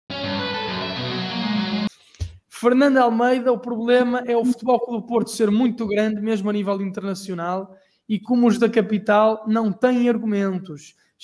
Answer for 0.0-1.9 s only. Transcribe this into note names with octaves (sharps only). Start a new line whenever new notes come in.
C#4
G2
B4
A4
F#2
E5
B2
F#3
A#3
G#3
F#3
G#3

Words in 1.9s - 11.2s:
Fernando Almeida, o problema é o Futebol Clube do Porto ser muito grande, mesmo a nível internacional, e como os da capital não têm argumentos.